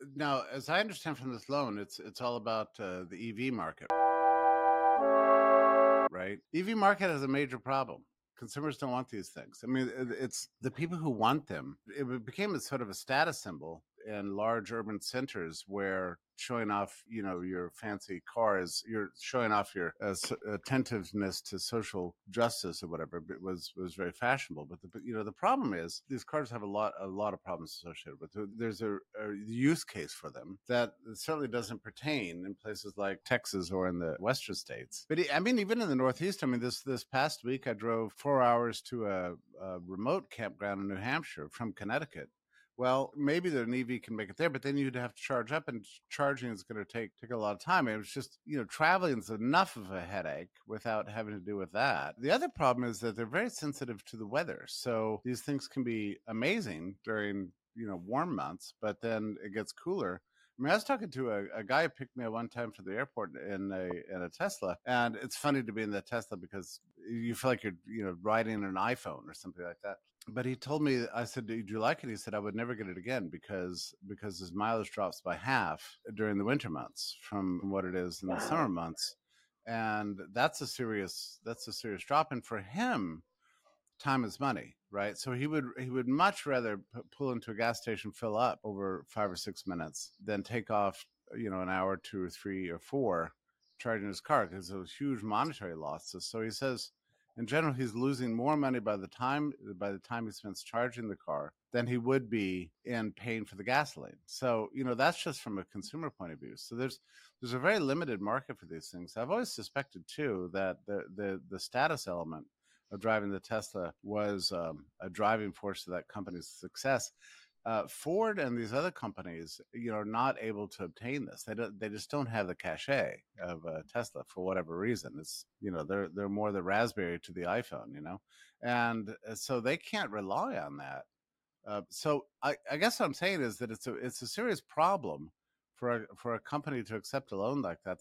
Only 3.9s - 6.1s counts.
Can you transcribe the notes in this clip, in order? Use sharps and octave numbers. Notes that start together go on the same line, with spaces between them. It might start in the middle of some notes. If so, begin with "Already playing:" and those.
Already playing: E4 B4 D5 G5
A3 C#4 G4 C#5 E5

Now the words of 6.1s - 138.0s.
right? EV market has a major problem consumers don't want these things. I mean, it's the people who want them. It became a sort of a status symbol in large urban centers where showing off, you know, your fancy cars, you're showing off your uh, attentiveness to social justice or whatever. It was was very fashionable. But the, you know, the problem is these cars have a lot a lot of problems associated with. Them. There's a, a use case for them that certainly doesn't pertain in places like Texas or in the western states. But I mean, even in the Northeast, I mean, this this past week I drove four hours to a, a remote campground in New Hampshire from Connecticut well, maybe the EV can make it there, but then you'd have to charge up, and charging is going to take take a lot of time. It was just you know traveling is enough of a headache without having to do with that. The other problem is that they're very sensitive to the weather, so these things can be amazing during you know warm months, but then it gets cooler. I mean, I was talking to a, a guy who picked me up one time for the airport in a in a Tesla, and it's funny to be in the Tesla because you feel like you're you know riding an iPhone or something like that. But he told me i said do you like it? He said i would never get it again because because his mileage drops by half during the winter months from what it is in the summer months. And that's a serious that's a serious drop. And for him time is money right so he would he would much rather p- pull into a gas station fill up over five or six minutes than take off you know an hour two or three or four charging his car because those huge monetary losses so he says in general, he's losing more money by the time by the time he spends charging the car than he would be in paying for the gasoline. So you know that's just from a consumer point of view. So there's there's a very limited market for these things. I've always suspected too that the the the status element of driving the Tesla was um, a driving force to that company's success uh, Ford and these other companies, you know, are not able to obtain this. They don't, they just don't have the cachet of uh, Tesla for whatever reason. It's you know they're they're more the Raspberry to the iPhone, you know, and uh, so they can't rely on that. Uh, so I, I guess what I'm saying is that it's a it's a serious problem for a for a company to accept a loan like that.